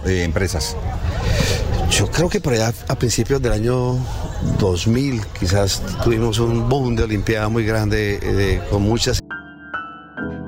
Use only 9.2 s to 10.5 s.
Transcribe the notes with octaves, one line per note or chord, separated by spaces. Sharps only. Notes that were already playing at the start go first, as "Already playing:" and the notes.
Already playing: D2 E3 G3
F6 G6
E6 F#6
E2 C3 D#3 G#3 B3 F6 G6